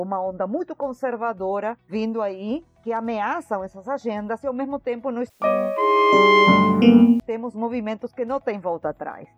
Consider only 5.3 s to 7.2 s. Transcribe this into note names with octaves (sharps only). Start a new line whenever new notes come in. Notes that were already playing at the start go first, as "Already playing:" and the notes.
G3 B3 C#5 D#5 D6
D#4 E4 G#4 C6
G3 D5
B1 G2 D3 A3
A#3 B3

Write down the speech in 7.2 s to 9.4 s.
temos movimentos que não têm volta atrás.